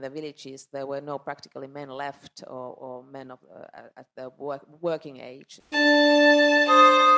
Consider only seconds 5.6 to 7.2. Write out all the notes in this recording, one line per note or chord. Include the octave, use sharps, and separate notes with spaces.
D4 A5
C5 D#6